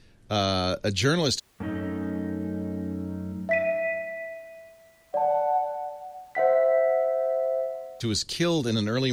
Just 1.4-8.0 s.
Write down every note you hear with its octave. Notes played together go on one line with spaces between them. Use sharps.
F#2 A3 C#4 D#4
E5 B6 D#7
D5 F#5 A5
C5 E5 F#5 B6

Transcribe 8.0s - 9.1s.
who was killed in an early